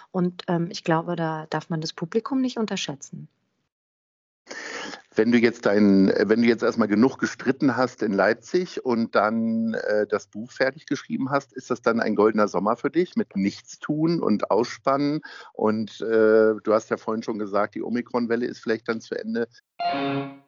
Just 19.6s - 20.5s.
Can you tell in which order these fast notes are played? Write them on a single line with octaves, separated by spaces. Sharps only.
F5 C5 C#5 C#4 G#4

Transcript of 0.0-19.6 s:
Und ähm, ich glaube, da darf man das Publikum nicht unterschätzen. Wenn du jetzt dein, wenn du jetzt erstmal genug gestritten hast in Leipzig und dann äh, das Buch fertig geschrieben hast, ist das dann ein goldener Sommer für dich mit Nichtstun und Ausspannen? Und äh, du hast ja vorhin schon gesagt, die Omikron-Welle ist vielleicht dann zu Ende.